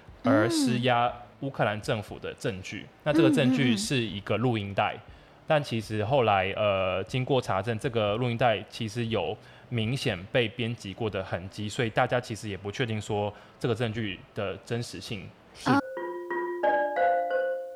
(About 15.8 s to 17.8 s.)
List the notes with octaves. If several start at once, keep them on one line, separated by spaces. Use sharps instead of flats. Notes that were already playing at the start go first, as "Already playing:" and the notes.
Already playing: C5
F4
F4
D4 D5
C5 F5
C5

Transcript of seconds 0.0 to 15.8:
而施压乌克兰政府的证据。那这个证据是一个录音带。但其实后来，呃，经过查证，这个录音带其实有明显被编辑过的痕迹，所以大家其实也不确定说这个证据的真实性是如何。